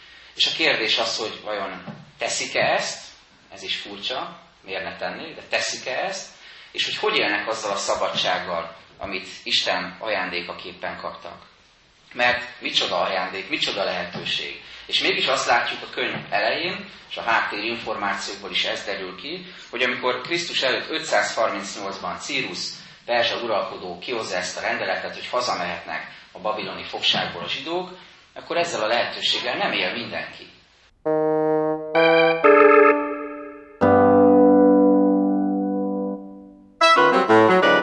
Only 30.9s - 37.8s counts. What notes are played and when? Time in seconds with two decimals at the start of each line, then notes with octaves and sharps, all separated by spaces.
31.06 D#3
31.95 E3 G5
32.44 D4 G#4 A4
33.81 G2 B3
36.81 E5
36.97 D#3 B3 C#4 F4 B4
37.12 F#3 G3 A#3 C4
37.29 A2
37.48 F#3
37.62 C#3 F3 G3 D#4 B4 D5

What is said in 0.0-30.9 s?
és a kérdés az, hogy vajon teszik-e ezt, ez is furcsa, miért ne tenni, de teszik-e ezt, és hogy hogy élnek azzal a szabadsággal, amit Isten ajándékaképpen kaptak. Mert micsoda ajándék, micsoda lehetőség. És mégis azt látjuk a könyv elején, és a háttér információkból is ez derül ki, hogy amikor Krisztus előtt 538-ban Círus perzsa uralkodó kihozza ezt a rendeletet, hogy hazamehetnek a babiloni fogságból a zsidók, akkor ezzel a lehetőséggel nem él mindenki.